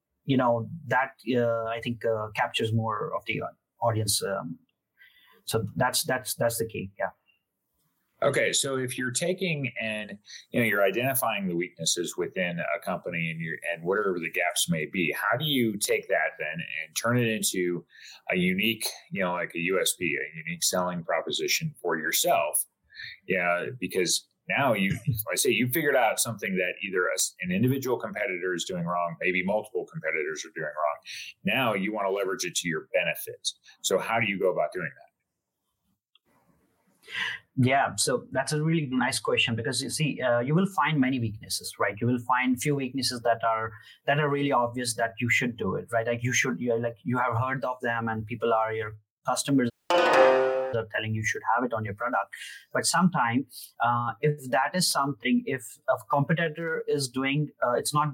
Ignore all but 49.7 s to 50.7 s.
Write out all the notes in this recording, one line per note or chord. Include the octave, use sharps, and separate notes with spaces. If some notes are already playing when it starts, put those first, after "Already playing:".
F3
B3
D#3
C3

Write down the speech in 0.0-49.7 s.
you know that uh, i think uh, captures more of the audience um, so that's that's that's the key yeah Okay, so if you're taking and you know you're identifying the weaknesses within a company and you and whatever the gaps may be, how do you take that then and turn it into a unique, you know, like a USP, a unique selling proposition for yourself? Yeah, because now you, I say, you figured out something that either an individual competitor is doing wrong, maybe multiple competitors are doing wrong. Now you want to leverage it to your benefit. So how do you go about doing that? Yeah, so that's a really nice question because you see, uh, you will find many weaknesses, right? You will find few weaknesses that are that are really obvious that you should do it, right? Like you should, you like you have heard of them, and people are your customers